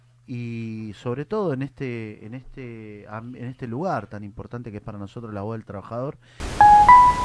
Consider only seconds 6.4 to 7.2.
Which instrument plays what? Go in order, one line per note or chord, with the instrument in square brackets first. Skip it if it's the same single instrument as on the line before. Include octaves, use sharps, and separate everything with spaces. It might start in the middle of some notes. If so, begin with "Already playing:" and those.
[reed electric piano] G#5
B5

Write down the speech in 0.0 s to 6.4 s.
y sobre todo en este en este en este lugar tan importante que es para nosotros la voz del trabajador